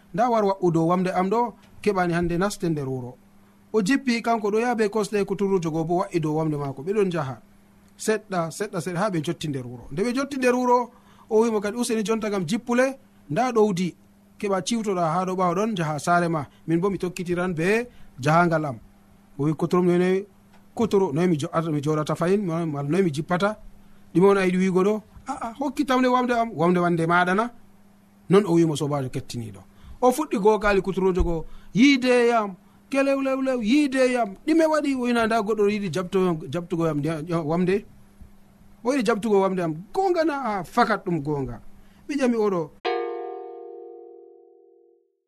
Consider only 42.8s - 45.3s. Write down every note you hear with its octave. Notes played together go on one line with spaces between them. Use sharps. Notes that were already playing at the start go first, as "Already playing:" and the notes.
F4 G4 G#4 A#4 F5 F#5